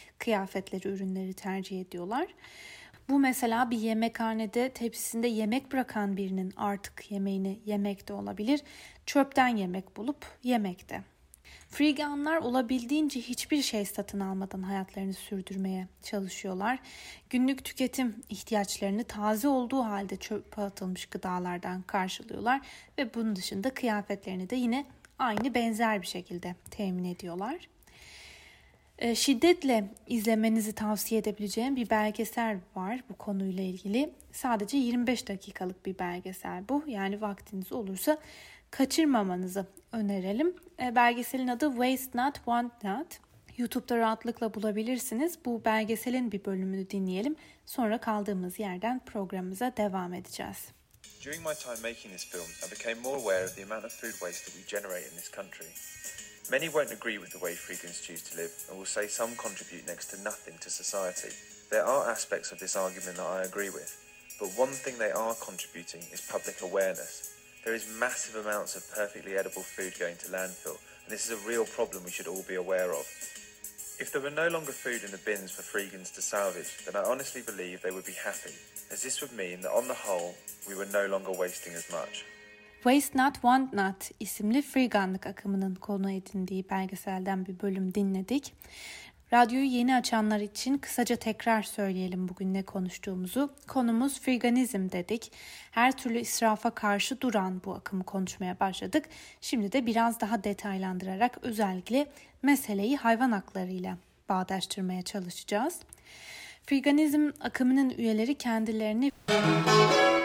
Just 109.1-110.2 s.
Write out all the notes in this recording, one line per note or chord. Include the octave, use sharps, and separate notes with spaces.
G3
D#3
G#3 B3 F#4
B3 E4 C#5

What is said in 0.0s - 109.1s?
kıyafetleri, ürünleri tercih ediyorlar. Bu mesela bir yemekhanede tepsisinde yemek bırakan birinin artık yemeğini yemek de olabilir. Çöpten yemek bulup yemekte. Freeganlar olabildiğince hiçbir şey satın almadan hayatlarını sürdürmeye çalışıyorlar. Günlük tüketim ihtiyaçlarını taze olduğu halde çöpe atılmış gıdalardan karşılıyorlar ve bunun dışında kıyafetlerini de yine aynı benzer bir şekilde temin ediyorlar. Ee, şiddetle izlemenizi tavsiye edebileceğim bir belgesel var bu konuyla ilgili. Sadece 25 dakikalık bir belgesel bu. Yani vaktiniz olursa kaçırmamanızı önerelim. Ee, belgeselin adı Waste Not, Want Not. YouTube'da rahatlıkla bulabilirsiniz. Bu belgeselin bir bölümünü dinleyelim. Sonra kaldığımız yerden programımıza devam edeceğiz. During my time making this film, I became more aware of the amount of food waste that we generate in this country. Many won't agree with the way freegans choose to live and will say some contribute next to nothing to society. There are aspects of this argument that I agree with, but one thing they are contributing is public awareness. There is massive amounts of perfectly edible food going to landfill, and this is a real problem we should all be aware of. If there were no longer food in the bins for freegans to salvage, then I honestly believe they would be happy, as this would mean that on the whole, we were no longer wasting as much. Waste Not Want Not isimli freeganlık akımının konu edindiği belgeselden bir bölüm dinledik. Radyoyu yeni açanlar için kısaca tekrar söyleyelim bugün ne konuştuğumuzu. Konumuz freeganizm dedik. Her türlü israfa karşı duran bu akımı konuşmaya başladık. Şimdi de biraz daha detaylandırarak özellikle meseleyi hayvan haklarıyla bağdaştırmaya çalışacağız. Freeganizm akımının üyeleri kendilerini